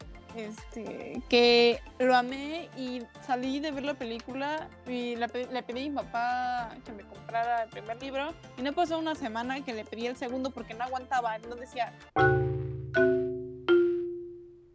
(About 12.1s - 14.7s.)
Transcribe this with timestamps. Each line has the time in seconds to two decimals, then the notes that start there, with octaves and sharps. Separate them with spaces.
12.16 D#2 A2 C3 F#4 G5 F#6
12.94 C4 F#4 E5 F#6
13.69 F4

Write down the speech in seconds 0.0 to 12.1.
Este, que lo amé y salí de ver la película y le pedí a mi papá que me comprara el primer libro y no pasó una semana que le pedí el segundo porque no aguantaba, no decía,